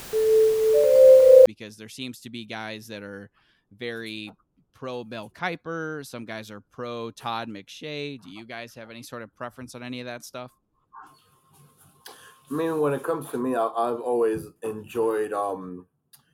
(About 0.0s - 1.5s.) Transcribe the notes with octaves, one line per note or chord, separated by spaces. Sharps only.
A4
D5
C5
C5
C5
B4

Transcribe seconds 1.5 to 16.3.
Because there seems to be guys that are very pro Mel Kiper, some guys are pro Todd McShay. Do you guys have any sort of preference on any of that stuff? I mean, when it comes to me, I, have always enjoyed um,